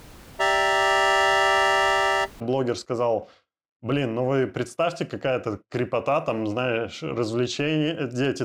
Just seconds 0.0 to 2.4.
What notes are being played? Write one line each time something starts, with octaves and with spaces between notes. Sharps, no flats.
G4 D5 E5 A#5